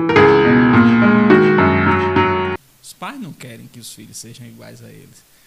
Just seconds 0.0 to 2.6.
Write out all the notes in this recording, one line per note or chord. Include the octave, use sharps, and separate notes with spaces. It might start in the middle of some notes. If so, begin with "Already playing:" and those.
Already playing: E3
A#4
C#2 G#4
B2
A#2
G#3
D#3 F#4
F#2
F#3
F#3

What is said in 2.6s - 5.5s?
Os pais não querem que os filhos sejam iguais a eles.